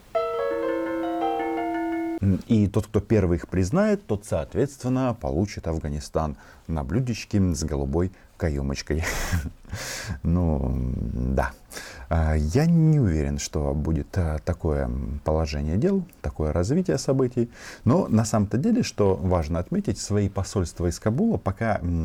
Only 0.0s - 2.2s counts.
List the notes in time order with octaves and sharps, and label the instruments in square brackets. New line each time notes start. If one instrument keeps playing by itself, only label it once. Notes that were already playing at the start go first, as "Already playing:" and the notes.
[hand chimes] A#4 [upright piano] E5
[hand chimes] A#4
[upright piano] C#5
[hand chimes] E4
[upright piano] C5
[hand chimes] E4
[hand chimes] E4 [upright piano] C5
[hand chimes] F5
[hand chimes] A#4 [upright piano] G5
[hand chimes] E4
[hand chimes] E4 [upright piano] F5
[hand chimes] E4
E4